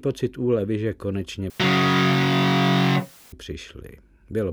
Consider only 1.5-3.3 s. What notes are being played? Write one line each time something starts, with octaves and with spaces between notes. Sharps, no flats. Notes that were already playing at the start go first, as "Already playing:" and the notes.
C#3 F#3